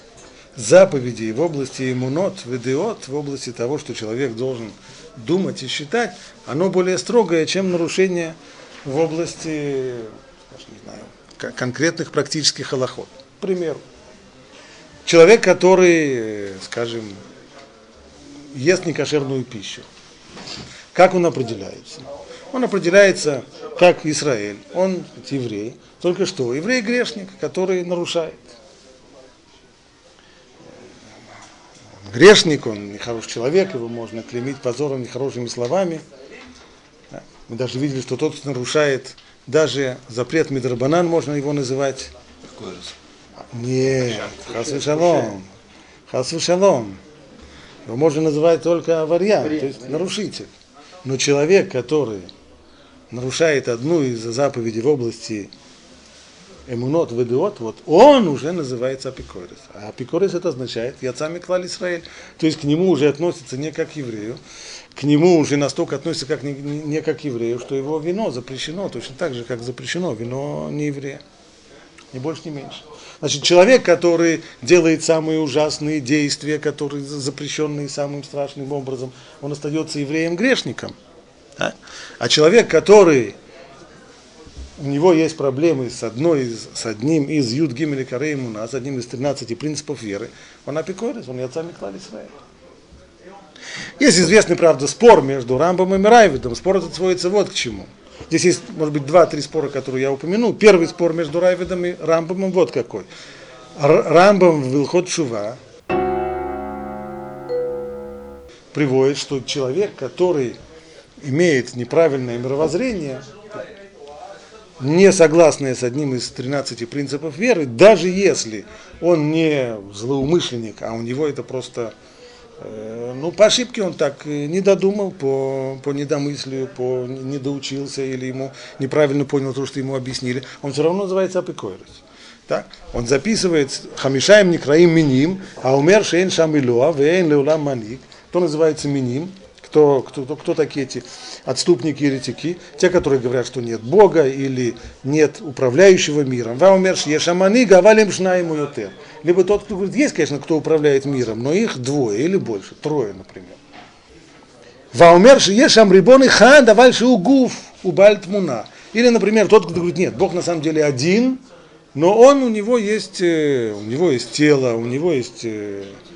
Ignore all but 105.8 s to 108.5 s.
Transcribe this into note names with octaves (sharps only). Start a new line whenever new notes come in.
C#2 F3 F#4 E7
B4